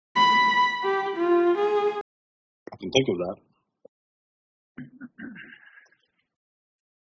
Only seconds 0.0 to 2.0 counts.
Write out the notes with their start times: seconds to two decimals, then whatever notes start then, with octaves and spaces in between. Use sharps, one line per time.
0.16 B5
0.83 G4
1.17 F4
1.59 G#4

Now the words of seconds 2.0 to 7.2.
I can think of that.